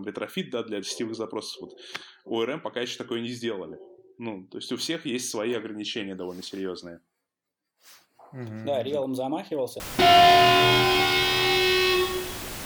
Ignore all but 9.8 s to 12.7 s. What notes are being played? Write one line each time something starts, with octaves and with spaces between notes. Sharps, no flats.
F#4 F5